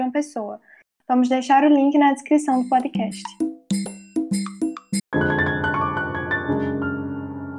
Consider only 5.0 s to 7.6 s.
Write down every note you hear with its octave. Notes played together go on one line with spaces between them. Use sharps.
F2 D3 G#3 G#6
F#6
G#6
A6
G#6
F#6
C#6
D6
F#6
G#6
A6
F#2 C#3 G#3 D4
F6